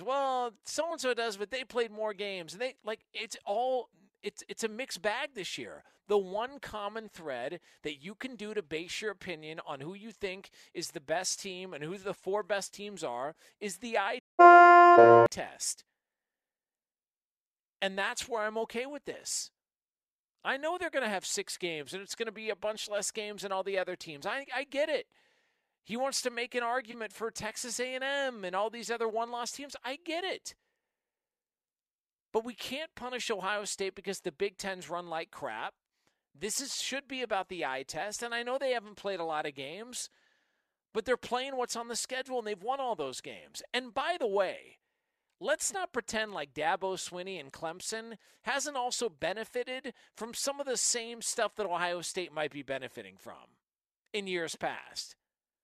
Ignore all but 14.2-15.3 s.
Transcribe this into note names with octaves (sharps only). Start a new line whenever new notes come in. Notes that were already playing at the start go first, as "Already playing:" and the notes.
F4
A#2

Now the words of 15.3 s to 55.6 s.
test. And that's where I'm okay with this. I know they're going to have six games and it's going to be a bunch less games than all the other teams. I, I get it. He wants to make an argument for Texas A&M and all these other one-loss teams. I get it. But we can't punish Ohio State because the Big Ten's run like crap. This is should be about the eye test, and I know they haven't played a lot of games, but they're playing what's on the schedule, and they've won all those games. And by the way, let's not pretend like Dabo Swinney and Clemson hasn't also benefited from some of the same stuff that Ohio State might be benefiting from in years past.